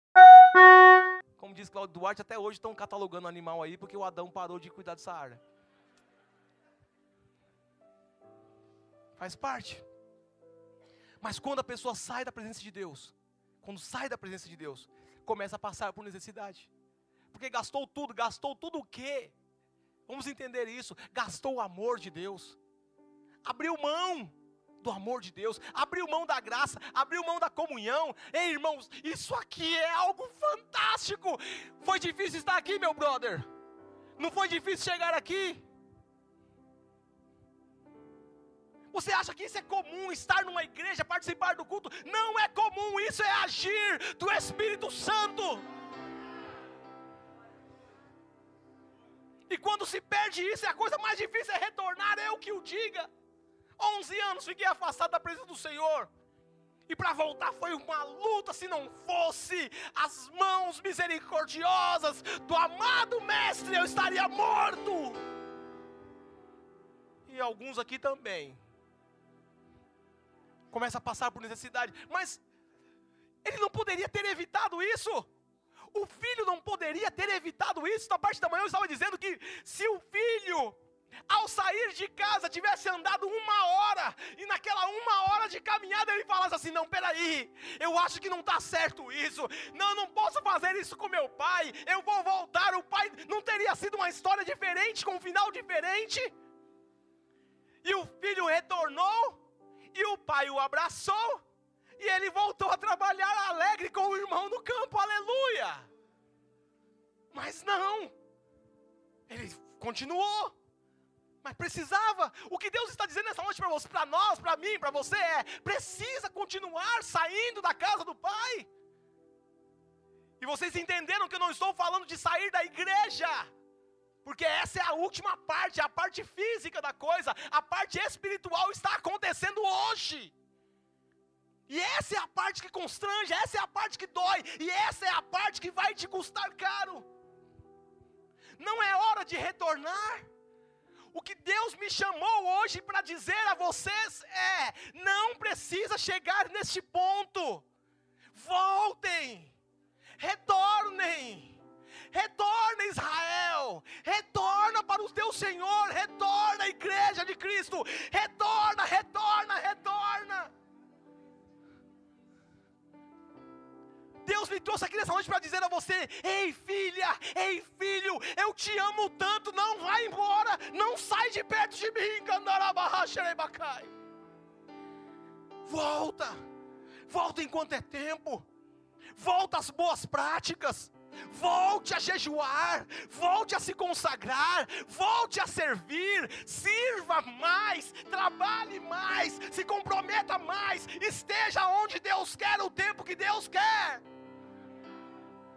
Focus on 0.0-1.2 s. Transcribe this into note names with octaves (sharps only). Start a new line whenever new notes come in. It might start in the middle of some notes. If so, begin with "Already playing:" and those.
F#5
F#4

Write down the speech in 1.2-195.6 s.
Como diz Claudio Duarte, até hoje estão catalogando animal aí, porque o Adão parou de cuidar dessa área. Faz parte. Mas quando a pessoa sai da presença de Deus, quando sai da presença de Deus, começa a passar por necessidade. Porque gastou tudo, gastou tudo o quê? Vamos entender isso. Gastou o amor de Deus. Abriu mão do amor de Deus, abriu mão da graça, abriu mão da comunhão. Ei, irmãos, isso aqui é algo fantástico. Foi difícil estar aqui, meu brother. Não foi difícil chegar aqui. Você acha que isso é comum, estar numa igreja, participar do culto? Não é comum, isso é agir do Espírito Santo. E quando se perde isso, é a coisa mais difícil é retornar, eu que o diga. 11 anos fiquei afastado da presença do Senhor. E para voltar foi uma luta, se não fosse as mãos misericordiosas do amado Mestre, eu estaria morto. E alguns aqui também. Começa a passar por necessidade, mas ele não poderia ter evitado isso. O filho não poderia ter evitado isso. Na parte da manhã eu estava dizendo que se o filho ao sair de casa, tivesse andado uma hora, e naquela uma hora de caminhada ele falasse assim: Não, peraí, eu acho que não está certo isso, não, eu não posso fazer isso com meu pai, eu vou voltar. O pai não teria sido uma história diferente, com um final diferente? E o filho retornou, e o pai o abraçou, e ele voltou a trabalhar alegre com o irmão no campo, aleluia. Mas não, ele continuou. Mas precisava. O que Deus está dizendo nessa noite para você, para nós, para mim, para você é: precisa continuar saindo da casa do Pai. E vocês entenderam que eu não estou falando de sair da igreja. Porque essa é a última parte, a parte física da coisa, a parte espiritual está acontecendo hoje. E essa é a parte que constrange, essa é a parte que dói, e essa é a parte que vai te custar caro. Não é hora de retornar. O que Deus me chamou hoje para dizer a vocês é: não precisa chegar neste ponto. Voltem, retornem, retorna Israel, retorna para o teu Senhor, retorna a igreja de Cristo, retorna, retorna, retorna. Deus me trouxe aqui nessa noite para dizer a você: ei filha, ei filho, eu te amo tanto, não vai embora, não sai de perto de mim, Volta, volta enquanto é tempo, volta às boas práticas. Volte a jejuar, volte a se consagrar, volte a servir, sirva mais, trabalhe mais, se comprometa mais, esteja onde Deus quer, o tempo que Deus quer.